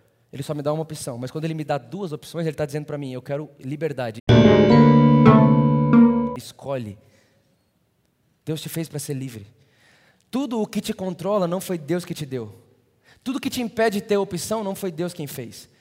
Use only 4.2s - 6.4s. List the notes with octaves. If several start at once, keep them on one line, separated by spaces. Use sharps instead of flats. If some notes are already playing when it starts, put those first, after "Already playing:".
D2 A#2 A3 F#4 G4 D5
G#2 G#3
D3 A#3 B4 C#5 B5
C3 A3
A#3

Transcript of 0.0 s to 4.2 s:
Ele só me dá uma opção. Mas quando ele me dá duas opções, ele está dizendo para mim: eu quero liberdade,